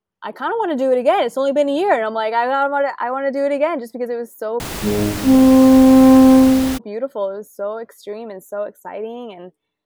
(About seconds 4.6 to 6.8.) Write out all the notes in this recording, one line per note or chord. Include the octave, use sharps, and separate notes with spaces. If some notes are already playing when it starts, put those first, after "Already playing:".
G#2
C4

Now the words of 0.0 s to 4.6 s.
i kind of want to do it again it's only been a year and i'm like i want to i want to do it again just because it was so